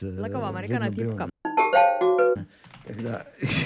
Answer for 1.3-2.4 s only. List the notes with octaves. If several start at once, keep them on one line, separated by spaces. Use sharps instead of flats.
D#4
G4 G#4 A#4 A5
C5 C#5 F5 G5 A5
F#4 D6
B4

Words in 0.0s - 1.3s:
eh, Lahko vam Amerika vedno bil, natipkam.